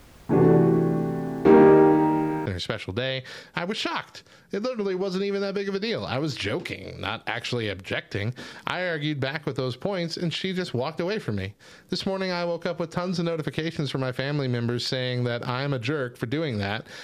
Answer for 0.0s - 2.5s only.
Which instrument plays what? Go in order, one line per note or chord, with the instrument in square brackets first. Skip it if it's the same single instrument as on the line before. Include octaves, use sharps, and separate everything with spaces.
[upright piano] C3 E3 A3 D4 F#4
D#3 G3 A#3 D#4 G4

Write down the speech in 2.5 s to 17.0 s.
and her special day. I was shocked. It literally wasn't even that big of a deal. I was joking, not actually objecting. I argued back with those points, and she just walked away from me. This morning, I woke up with tons of notifications from my family members saying that I'm a jerk for doing that,